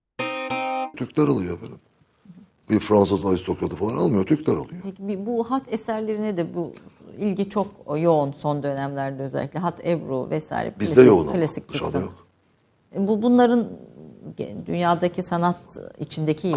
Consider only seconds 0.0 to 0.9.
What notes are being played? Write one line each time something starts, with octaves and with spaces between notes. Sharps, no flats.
C4 D#4
C4 D#4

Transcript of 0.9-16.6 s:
Türkler alıyor efendim. Bir Fransız aristokratı falan almıyor. Türkler alıyor. Peki bu hat eserlerine de bu ilgi çok yoğun son dönemlerde özellikle hat Ebru vesaire. Bizde klasik- yoğun ama klasik Türk dışarıda yok. E, Bu bunların dünyadaki sanat içindeki yeri.